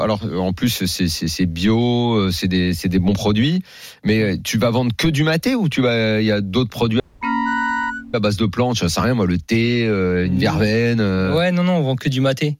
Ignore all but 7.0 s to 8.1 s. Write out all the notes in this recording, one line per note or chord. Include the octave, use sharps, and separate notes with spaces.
A#3 C#4 A#5 B5 F6
F#6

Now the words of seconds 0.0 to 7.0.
Alors, en plus, c'est- bio, c'est des, c'est des bons produits, mais tu vas vendre que du maté ou tu vas il y a d'autres produits